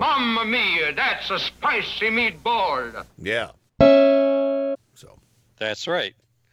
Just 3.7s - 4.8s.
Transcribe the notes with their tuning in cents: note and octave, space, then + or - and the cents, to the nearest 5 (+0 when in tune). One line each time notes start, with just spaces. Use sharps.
C#4 -10 E5 +0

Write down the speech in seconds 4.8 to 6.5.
So that's right.